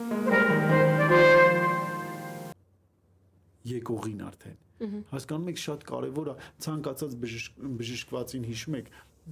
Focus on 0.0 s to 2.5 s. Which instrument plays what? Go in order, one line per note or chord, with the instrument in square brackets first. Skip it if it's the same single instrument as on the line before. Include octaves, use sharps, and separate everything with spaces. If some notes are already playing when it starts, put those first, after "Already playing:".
Already playing: [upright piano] A#3
G#3
[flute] C5
[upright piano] G3 [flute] A#4
[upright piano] D#3
[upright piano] D#3 [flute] C5
[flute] D5
[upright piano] F3 [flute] C5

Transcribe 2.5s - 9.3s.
եկողին արդեն։ Հասկանում եք շատ կարևոր է ցանկացած բժշկվածին հիշում եք